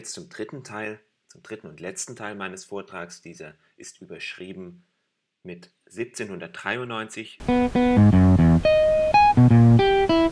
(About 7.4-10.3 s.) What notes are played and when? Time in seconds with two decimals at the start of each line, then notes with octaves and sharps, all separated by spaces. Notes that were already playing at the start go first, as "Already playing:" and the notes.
7.49 B3
7.76 B3
7.97 G#2
8.13 F#2
8.39 E2
8.65 D#5
9.14 G#5
9.37 B2
9.51 A#2
9.79 G4
10.09 E4